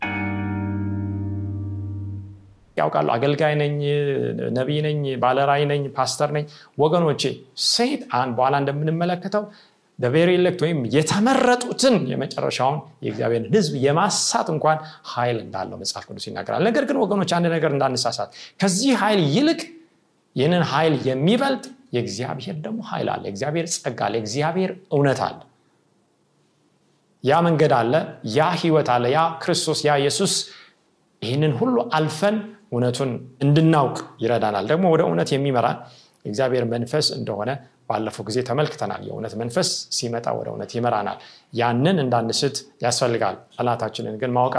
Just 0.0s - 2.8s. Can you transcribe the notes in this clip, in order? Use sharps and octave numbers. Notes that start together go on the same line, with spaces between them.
G2 A#3 D#4 D5 F#5 G#5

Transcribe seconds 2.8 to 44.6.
ያውቃለሁ አገልጋይ ነኝ ነቢይ ነኝ ባለራይ ነኝ ፓስተር ነኝ። ወገኖቼ ሰይጣን በኋላ እንደምንመለከተው በቬሪ ኤሌክት ወይም የተመረጡትን የመጨረሻውን የእግዚአብሔርን ህዝብ የማሳት እንኳን ኃይል እንዳለው መጽሐፍ ቅዱስ ይናገራል። ነገር ግን ወገኖች አንድ ነገር እንዳንሳሳት ከዚህ ኃይል ይልቅ ይህንን ኃይል የሚበልጥ የእግዚአብሔር ደግሞ ኃይል አለ። የእግዚአብሔር ጸጋ አለ። የእግዚአብሔር እውነት አለ። ያ መንገድ አለ። ያ ህይወት አለ። ያ ክርስቶስ ያ ኢየሱስ ይህንን ሁሉ አልፈን እውነቱን እንድናውቅ ይረዳናል። ደግሞ ወደ እውነት የሚመራን የእግዚአብሔር መንፈስ እንደሆነ ባለፈው ጊዜ ተመልክተናል። የእውነት መንፈስ ሲመጣ ወደ እውነት ይመራናል። ያንን እንዳንስት ያስፈልጋል። ጠላታችንን ግን ማወቅ